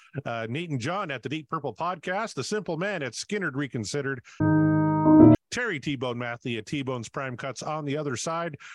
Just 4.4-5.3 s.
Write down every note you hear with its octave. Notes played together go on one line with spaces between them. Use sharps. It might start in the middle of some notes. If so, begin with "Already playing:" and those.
Already playing: G#2 D#3 D#4
D#4
A#2 E4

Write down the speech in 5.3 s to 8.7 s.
Terry T Bone Mathley at T Bone's Prime Cuts on the other side,